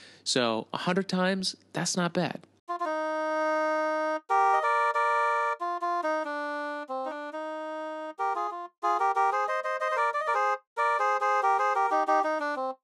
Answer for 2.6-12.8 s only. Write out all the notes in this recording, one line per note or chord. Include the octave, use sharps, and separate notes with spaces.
F4
F4
D#4
G4 A#4
D#5
A#4 D5
A#4 D5
F4
F4
D#4
D4
C4
D#4
D4
D#4
G4 A#4
F4 G#4
F4
F4 G#4
G4 A#4
G4 A#4
G#4 C5
C5 D#5
C5 D#5
C5 D#5
C5
A#4 D5
D5
D#5
A#4 D5
G#4 C5
A#4 D5
G#4 C5
G#4 C5
G4 A#4
G#4 C5
G4 A#4
D#4 G4
D#4 G4
D#4
D4
C4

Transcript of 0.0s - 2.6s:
So a hundred times, that's not bad,